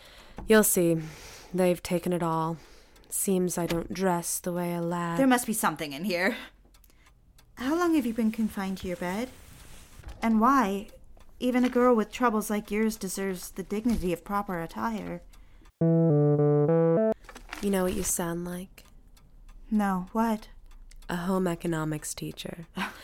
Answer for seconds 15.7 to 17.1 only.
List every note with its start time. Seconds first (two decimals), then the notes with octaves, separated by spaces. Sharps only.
15.81 E3
16.10 D3
16.39 D3
16.68 E3
16.97 A3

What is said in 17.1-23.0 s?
You know what you sound like? No, what? A home economics teacher.